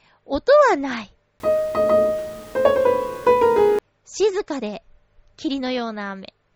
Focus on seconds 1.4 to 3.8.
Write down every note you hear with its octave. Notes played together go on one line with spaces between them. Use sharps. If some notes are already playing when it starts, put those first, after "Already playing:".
D#5
D#5
D#5
C5
C#5
C5
B4
B4
A#4
G#4